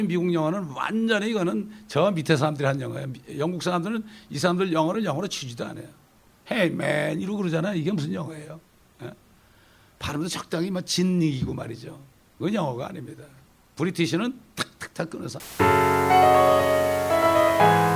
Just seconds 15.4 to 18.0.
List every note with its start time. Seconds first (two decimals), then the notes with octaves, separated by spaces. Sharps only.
15.59 F#2 C#3 F#3 A4 A5
16.10 F#4 F#5
16.22 D#5
16.34 C#5
16.47 D#5
16.60 D#5
17.10 E4 E5
17.22 E4 E5
17.35 D#5
17.48 D#5
17.60 G#2 E3 G#3 G#4 G#5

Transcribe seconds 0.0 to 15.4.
미국 영어는 완전히 이거는 저 밑에 사람들이 한 영어예요. 영국 사람들은 이 사람들 영어를 영어로 치지도 않아요. Hey man 이러고 그러잖아요. 이게 무슨 영어예요? 예? 발음도 적당히 막 진이고 말이죠. 그건 영어가 아닙니다. 브리티시는 탁탁탁 끊어서